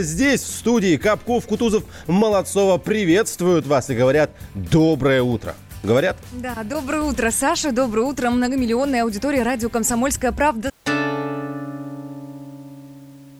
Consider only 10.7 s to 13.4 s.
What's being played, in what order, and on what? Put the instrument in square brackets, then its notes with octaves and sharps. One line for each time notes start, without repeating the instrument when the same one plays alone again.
[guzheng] C#3 D4 A4 E5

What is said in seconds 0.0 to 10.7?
Здесь, в студии Капков, Кутузов, Молодцова приветствуют вас и говорят «Доброе утро». Говорят? Да, доброе утро, Саша, доброе утро, многомиллионная аудитория радио «Комсомольская правда».